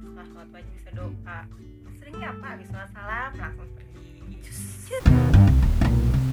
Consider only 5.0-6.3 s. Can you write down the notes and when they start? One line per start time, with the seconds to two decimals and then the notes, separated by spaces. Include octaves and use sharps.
5.06 D#2 B2
5.33 G2
5.47 C2
5.62 D#1
5.81 B1 A#2
6.14 C3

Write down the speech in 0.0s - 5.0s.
Setelah sholat wajib bisa doa. Seringnya apa? Habis sholat salam langsung pergi.